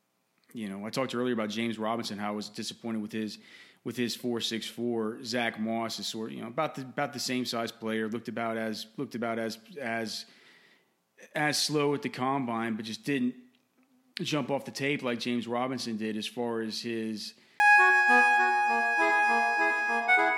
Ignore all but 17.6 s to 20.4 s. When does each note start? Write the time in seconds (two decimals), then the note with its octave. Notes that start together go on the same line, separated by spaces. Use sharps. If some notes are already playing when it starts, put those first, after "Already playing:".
Already playing: G#5
17.79 F#4
18.09 B3
18.39 F#4
18.69 A#3
18.98 E4 G#4
19.28 A#3
19.58 E4 G#4
19.88 A#3
20.08 F#5
20.18 E4 G#4